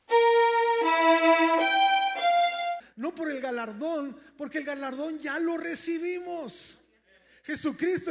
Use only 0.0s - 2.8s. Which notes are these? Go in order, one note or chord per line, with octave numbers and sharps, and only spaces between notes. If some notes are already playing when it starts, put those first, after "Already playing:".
A#4
E4
G5
F5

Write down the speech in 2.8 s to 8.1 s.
no por el galardón, porque el galardón ya lo recibimos. Jesucristo